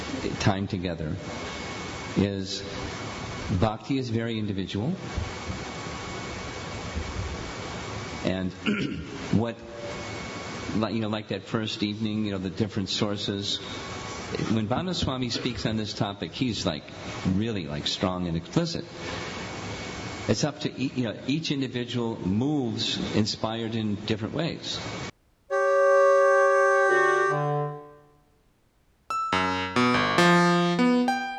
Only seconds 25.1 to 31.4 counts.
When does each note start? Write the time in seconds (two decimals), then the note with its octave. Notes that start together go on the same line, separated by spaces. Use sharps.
25.51 G4 C#5
26.89 D3 F#4
27.30 D3
29.10 E6
29.32 F#2
29.76 B2
29.94 G1
30.18 F3
30.79 B3
31.08 G5